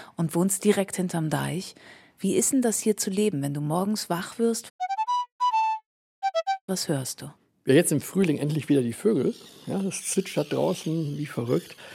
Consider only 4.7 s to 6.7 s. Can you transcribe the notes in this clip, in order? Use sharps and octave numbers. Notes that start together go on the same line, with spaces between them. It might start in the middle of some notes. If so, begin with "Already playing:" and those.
F#5
G5
A5
B5
B5
A5
G5
E5
G5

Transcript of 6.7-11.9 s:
Was hörst du? Ja, jetzt im Frühling endlich wieder die Vögel. Ja, das zwitschert draußen wie verrückt.